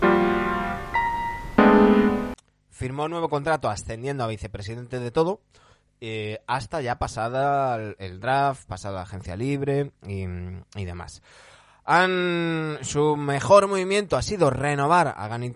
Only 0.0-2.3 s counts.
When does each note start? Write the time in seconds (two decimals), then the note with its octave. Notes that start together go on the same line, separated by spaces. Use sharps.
0.02 F3 G3 A#3 F4 F#4
0.94 A#5 B6
1.58 G#3 A3 B3 C4 D4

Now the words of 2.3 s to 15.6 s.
firmó un nuevo contrato ascendiendo a vicepresidente de todo, eh, hasta ya pasada el, draft, pasada la agencia libre y, demás. Han, su mejor movimiento ha sido renovar a